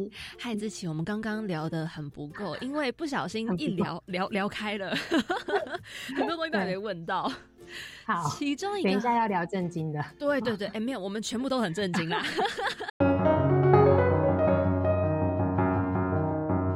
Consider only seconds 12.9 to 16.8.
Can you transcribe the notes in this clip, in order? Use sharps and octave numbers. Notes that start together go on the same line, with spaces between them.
F#2 C#4
F#2
D#4
C#3
F#4
C#3
F#4
F#2 G#4
C#5
F#2
B4
D#3
C#5
F#2
D#5
F#2 C#5
F#2
F#2 D#5
D#3
F#2
F#2
F#2
F#2
F#2
D#3
D#3
F#2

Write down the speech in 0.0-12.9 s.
嗨，资琪，我们刚刚聊的很不够，因为不小心一聊聊聊开了，很多东西都还没问到。好，其中一个等一下要聊正经的。对对对，哎，没有，我们全部都很正经啦。